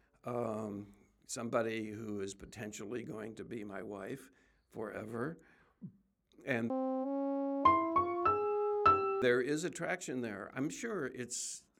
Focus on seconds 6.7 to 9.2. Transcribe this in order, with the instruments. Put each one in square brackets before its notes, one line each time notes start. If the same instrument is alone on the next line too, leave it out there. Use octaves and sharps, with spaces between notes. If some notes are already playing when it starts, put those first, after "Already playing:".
Already playing: [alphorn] C4
C#4
[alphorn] E4 [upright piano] C6
[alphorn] F4 [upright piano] C#6
[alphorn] G#4 [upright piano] E6
[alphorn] G4 [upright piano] E6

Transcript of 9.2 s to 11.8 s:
there is attraction there. I'm sure it's